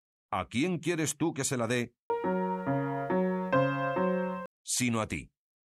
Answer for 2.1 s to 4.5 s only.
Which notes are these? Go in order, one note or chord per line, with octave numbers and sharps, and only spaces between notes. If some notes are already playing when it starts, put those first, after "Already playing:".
Already playing: A#4
F#3
C#3
F#3
C#3 C5
F#3